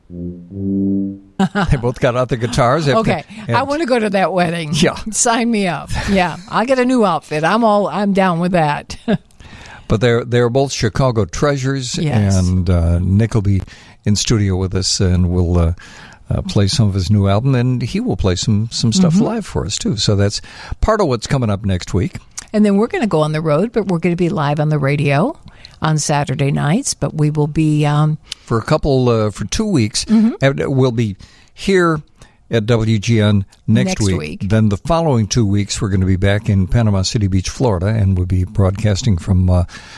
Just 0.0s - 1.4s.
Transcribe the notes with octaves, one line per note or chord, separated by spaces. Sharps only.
F2
G2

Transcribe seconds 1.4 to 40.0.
they both got out their guitars. Okay, and- I want to go to that wedding. Yeah. sign me up. Yeah, I'll get a new outfit. I'm all I'm down with that. But they're they're both Chicago treasures, Yes. and uh, Nick will be in studio with us, and we'll uh, uh, play some of his new album, and he will play some some stuff Mhm. live for us too. So that's part of what's coming up next week. And then we're going to go on the road, but we're going to be live on the radio on Saturday nights. But we will be um, for a couple uh, for two weeks. Mm-hmm. And we'll be here at WGN next, Next week. week. Then the following two weeks, we're going to be back in Panama City Beach, Florida, and we'll be broadcasting from uh,